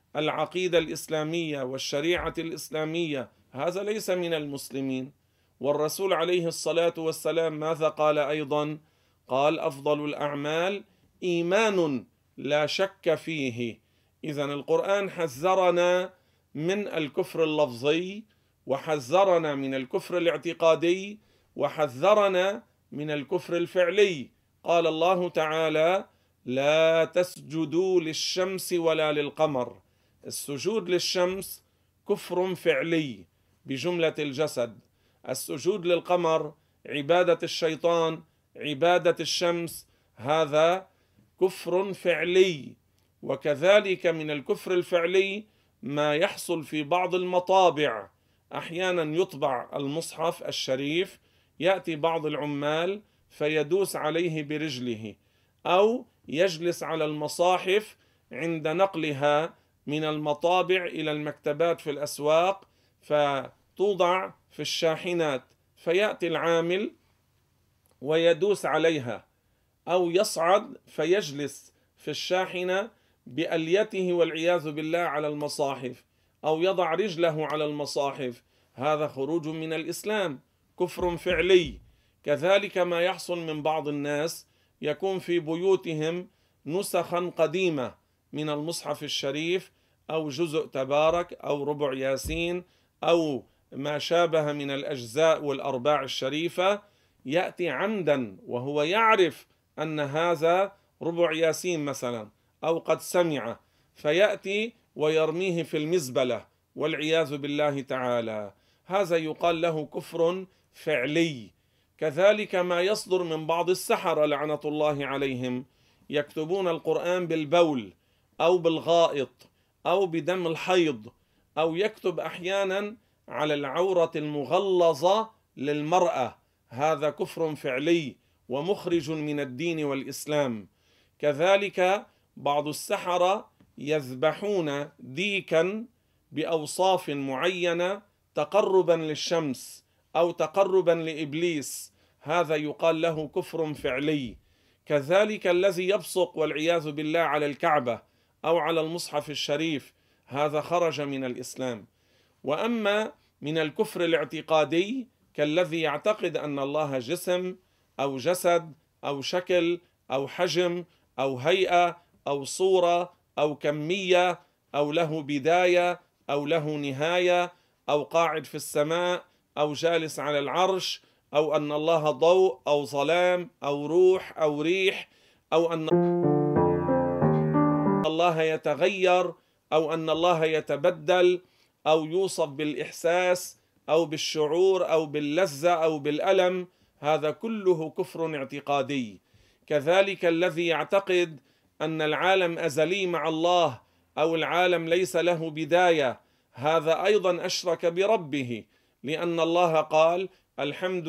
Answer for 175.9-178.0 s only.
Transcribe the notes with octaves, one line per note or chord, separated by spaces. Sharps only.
F3
D3
F2
C4
D#2
D4
G3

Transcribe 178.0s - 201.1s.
الله يتغير أو أن الله يتبدل أو يوصف بالإحساس أو بالشعور أو باللذة أو بالألم. هذا كله كفر اعتقادي. كذلك الذي يعتقد أن العالم أزلي مع الله أو العالم ليس له بداية. هذا أيضا أشرك بربه لأن الله قال الحمد